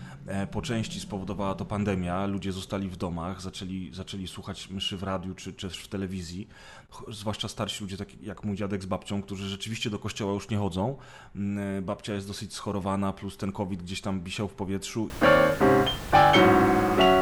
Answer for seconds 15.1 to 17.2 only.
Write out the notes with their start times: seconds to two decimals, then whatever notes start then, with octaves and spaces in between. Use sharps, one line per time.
15.21 D#2 C4 C#5 D5 F6
15.60 G#2 C3 C#4
15.87 G7
16.12 G1 D5 G5 G#5 E6
16.33 A1 G#2 F#3 C#4 C#7 G7
16.97 F#3 C#4 E5 F#5 F7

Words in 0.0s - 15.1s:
E, po części spowodowała to pandemia, ludzie zostali w domach, zaczęli, zaczęli słuchać mszy w radiu czy, czy w telewizji, zwłaszcza starsi ludzie, tak jak mój dziadek z babcią, którzy rzeczywiście do kościoła już nie chodzą. Mm, e, babcia jest dosyć schorowana, plus ten COVID gdzieś tam tam wisiał w powietrzu